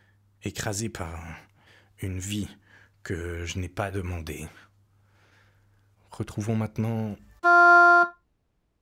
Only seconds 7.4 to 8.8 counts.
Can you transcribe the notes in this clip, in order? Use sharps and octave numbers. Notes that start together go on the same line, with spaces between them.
F4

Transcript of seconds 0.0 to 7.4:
écrasé par une vie que je n'ai pas demandée. Retrouvons maintenant